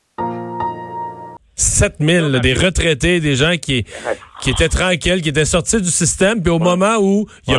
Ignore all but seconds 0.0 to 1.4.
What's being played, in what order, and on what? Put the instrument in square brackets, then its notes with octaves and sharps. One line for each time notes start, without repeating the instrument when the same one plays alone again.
[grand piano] A#2 F3 A#3 [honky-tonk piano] A#5
[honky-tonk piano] A#5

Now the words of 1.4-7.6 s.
7000, là, des retraités, des gens qui, qui étaient tranquilles, qui étaient sortis du système, puis au moment où il y a